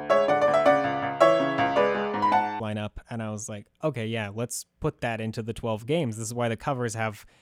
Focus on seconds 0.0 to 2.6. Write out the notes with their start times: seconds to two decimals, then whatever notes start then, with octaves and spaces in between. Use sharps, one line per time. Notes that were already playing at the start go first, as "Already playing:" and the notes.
Already playing: D2
0.10 G#3 C#5 E5
0.28 D3 D5 F#5
0.42 D5
0.48 D2
0.54 E5
0.66 C#3 D5 F#5
0.84 C#2
1.02 C#2
1.20 E3 C#5 E5
1.40 C#3
1.58 C#2
1.76 G#3 B4 D5
1.95 G#3
2.14 G#2
2.22 B5
2.31 G#2 F#5 A5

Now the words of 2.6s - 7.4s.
line up and I was like, okay, yeah, let's put that into the 12 games. This is why the covers have